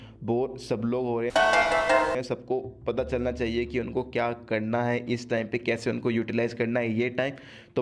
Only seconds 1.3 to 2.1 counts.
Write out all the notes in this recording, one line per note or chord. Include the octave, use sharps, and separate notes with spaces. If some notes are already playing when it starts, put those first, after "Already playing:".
A3 F#5
E3 F5
A3 E5
D#3 C5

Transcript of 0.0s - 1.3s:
बोर सब लोग हो रहे